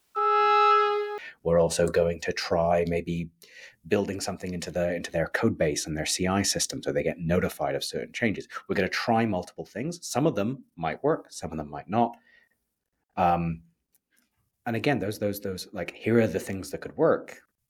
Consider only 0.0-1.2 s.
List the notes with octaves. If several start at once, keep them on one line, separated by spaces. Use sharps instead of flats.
G#4 E6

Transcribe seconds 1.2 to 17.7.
We're also going to try maybe building something into the into their code base and their CI system so they get notified of certain changes. We're going to try multiple things. Some of them might work, some of them might not. Um, and again, those those those like here are the things that could work